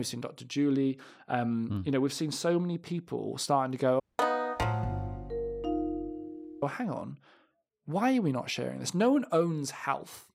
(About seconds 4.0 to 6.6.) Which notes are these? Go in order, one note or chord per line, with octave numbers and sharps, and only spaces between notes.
B3 D#4 F5 A#5 D#6
A2 F3 F#3
G1
A#4
D#4 F4 F5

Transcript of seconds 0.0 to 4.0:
We've seen Dr. Julie. Um, You know, we've seen so many people starting to go.